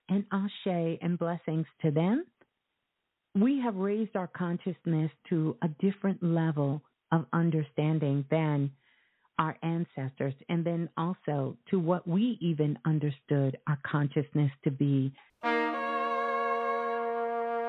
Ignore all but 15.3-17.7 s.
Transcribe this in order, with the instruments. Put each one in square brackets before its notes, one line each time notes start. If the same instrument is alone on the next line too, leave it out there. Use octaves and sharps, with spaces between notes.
[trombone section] A#3 [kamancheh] D#4
[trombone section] A#3 [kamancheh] C#5
[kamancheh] C#5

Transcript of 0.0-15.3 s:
and ashe and blessings to them, we have raised our consciousness to a different level of understanding than our ancestors and then also to what we even understood our consciousness to be